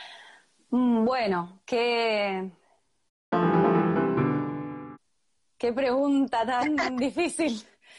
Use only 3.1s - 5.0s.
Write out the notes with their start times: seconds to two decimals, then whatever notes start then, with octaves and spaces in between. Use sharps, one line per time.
3.32 F3 A3
3.43 E3 G3
3.53 E3 G3
3.64 F3 A3
3.74 E3 G3
3.95 C3 E3
4.17 B2 D3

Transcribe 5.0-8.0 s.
qué pregunta tan difícil.